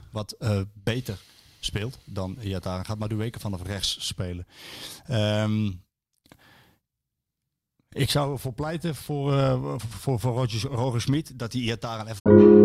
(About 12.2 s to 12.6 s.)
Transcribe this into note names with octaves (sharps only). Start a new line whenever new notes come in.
G#2 F4 G#4 C5